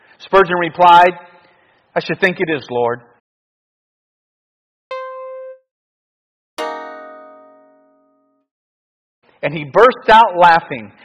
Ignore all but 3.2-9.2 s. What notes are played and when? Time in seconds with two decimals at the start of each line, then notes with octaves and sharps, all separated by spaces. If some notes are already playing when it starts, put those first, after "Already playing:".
4.91 C5
6.58 C#3 A#3 D#4 F#4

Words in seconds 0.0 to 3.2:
Spurgeon replied, I should think it is, Lord.